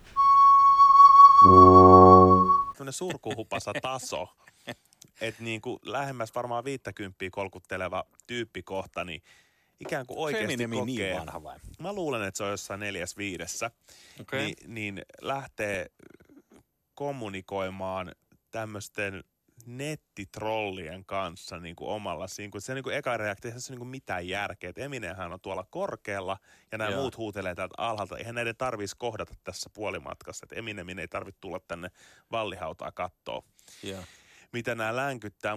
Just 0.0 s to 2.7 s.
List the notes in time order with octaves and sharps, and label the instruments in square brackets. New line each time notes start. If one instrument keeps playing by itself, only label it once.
[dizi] C#6
[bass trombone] F#2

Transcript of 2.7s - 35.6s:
tämmöinen surkuhupasa taso. Että niin kuin lähemmäs varmaan 50 kolkutteleva tyyppikohta, niin ikään kuin oikeasti se kokee. niin vanha vai? Mä luulen, että se on jossain neljäs viidessä. Okay. Niin, niin lähtee kommunikoimaan tämmöisten nettitrollien kanssa niin kuin omalla siinä, kun se niin kuin eka reaktio, ei se niin kuin mitään järkeä. Että Eminenhän on tuolla korkealla ja nämä Joo. muut huutelee täältä alhaalta. Eihän näiden tarvitsisi kohdata tässä puolimatkassa. Että Eminemin ei tarvitse tulla tänne vallihautaa kattoa. Joo mitä nämä länkyttää.